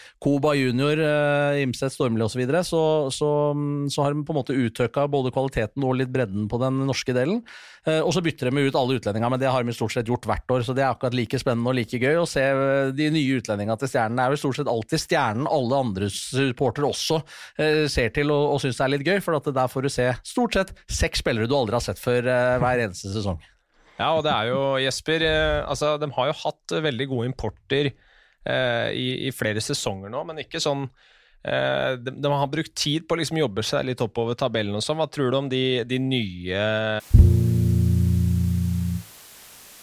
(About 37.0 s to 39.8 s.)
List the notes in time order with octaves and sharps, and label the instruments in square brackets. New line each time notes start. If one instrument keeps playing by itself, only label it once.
[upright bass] F2 A#2